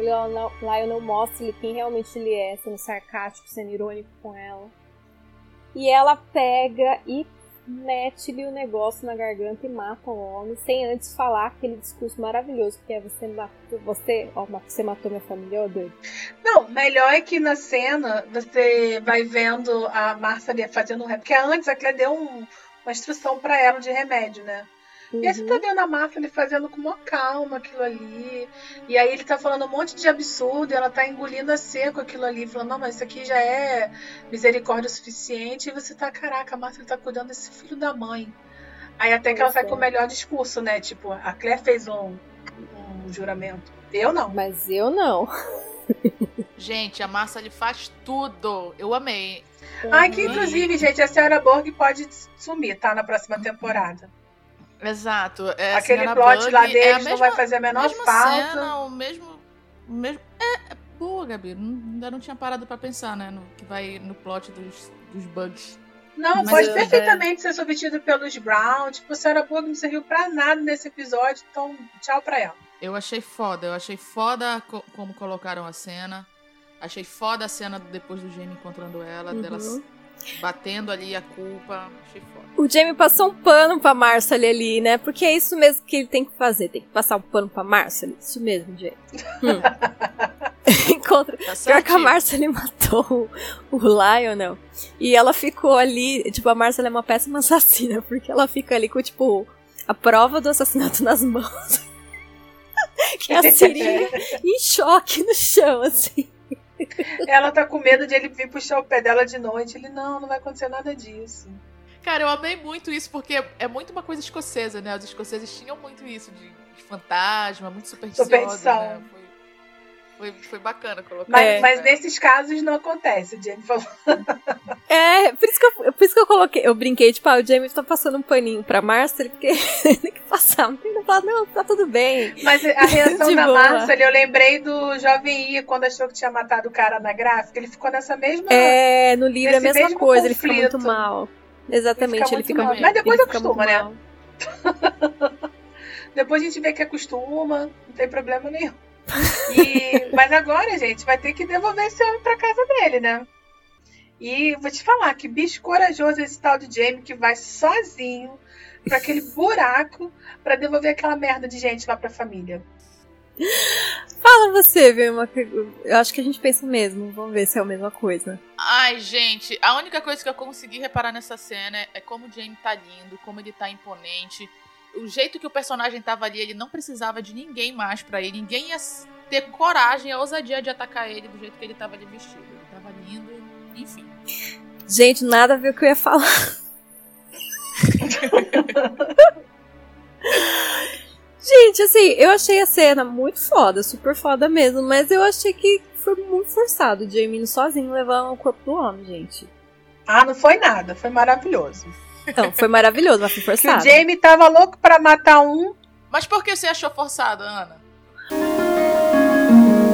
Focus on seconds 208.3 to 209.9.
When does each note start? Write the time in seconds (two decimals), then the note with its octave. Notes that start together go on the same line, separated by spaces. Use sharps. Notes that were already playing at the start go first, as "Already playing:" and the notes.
Already playing: C#4 D#4 G4
208.41 F4
208.58 F4
208.76 D#4
208.95 F4
209.13 C#4
209.31 C#4
209.48 A#3
209.66 G#3